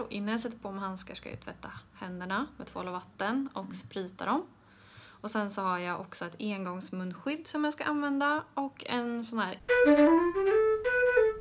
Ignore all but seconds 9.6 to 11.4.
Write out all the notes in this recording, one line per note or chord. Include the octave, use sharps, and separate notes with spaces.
B4
D4
D4
E4
F4
G4
G4
A4
B4
B4
A4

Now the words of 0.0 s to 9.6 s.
och innan jag sätter på mig handskar ska jag tvätta händerna med tvål och vatten och sprita dem. Och sen så har jag också ett engångsmunskydd som jag ska använda och en sån här